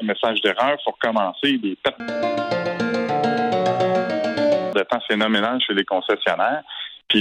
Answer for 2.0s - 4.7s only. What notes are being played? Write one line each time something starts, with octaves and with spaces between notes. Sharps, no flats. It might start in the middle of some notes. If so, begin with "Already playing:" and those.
Already playing: A#3
D4
F4
F4
F3
F3
A#3
F3
D3
A#3
D3
F#3
B2
F#3
A#3
D#4
A#3
D4
F#3